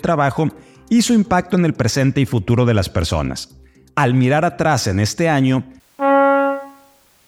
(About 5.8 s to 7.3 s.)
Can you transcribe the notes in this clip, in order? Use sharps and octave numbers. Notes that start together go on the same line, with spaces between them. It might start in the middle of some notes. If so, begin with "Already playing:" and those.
C#4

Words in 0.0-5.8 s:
trabajo y su impacto en el presente y futuro de las personas. Al mirar atrás en este año,